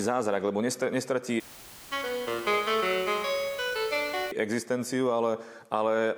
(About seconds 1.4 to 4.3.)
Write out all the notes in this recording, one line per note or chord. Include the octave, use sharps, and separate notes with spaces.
C#4
B3
A#2
G#3
A3
F#3
G#3
C#5
B4
A4
D4
F#4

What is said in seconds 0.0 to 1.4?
zázrak, lebo nestratí